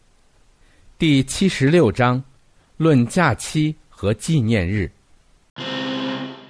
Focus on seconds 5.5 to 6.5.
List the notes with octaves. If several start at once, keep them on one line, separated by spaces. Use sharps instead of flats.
C#2 C4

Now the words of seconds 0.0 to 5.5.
第七十六章，论假期和纪念日。